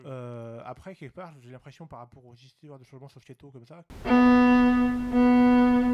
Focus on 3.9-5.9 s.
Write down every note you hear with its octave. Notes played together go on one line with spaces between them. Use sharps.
B3
B3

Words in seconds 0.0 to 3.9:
Euh, après, quelque part, j'ai l'impression par rapport aux histoires de changements sociétaux comme ça,